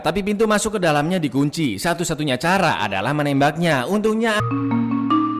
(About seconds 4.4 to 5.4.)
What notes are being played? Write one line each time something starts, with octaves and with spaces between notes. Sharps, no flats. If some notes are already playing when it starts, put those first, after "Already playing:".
Already playing: A#2 D#6
C#4
A#3
C#4
D#4 D6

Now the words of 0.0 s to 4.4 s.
tapi pintu masuk ke dalamnya dikunci. Satu-satunya cara adalah menembaknya. Untungnya